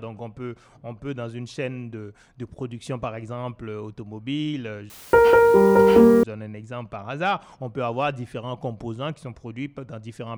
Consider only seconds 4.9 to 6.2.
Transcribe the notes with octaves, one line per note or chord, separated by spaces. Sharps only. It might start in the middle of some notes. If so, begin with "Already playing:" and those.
A#4
A#4
G3
A#4
A#3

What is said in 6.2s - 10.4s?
donne un exemple par hasard, on peut avoir différents composants qui sont produits dans différents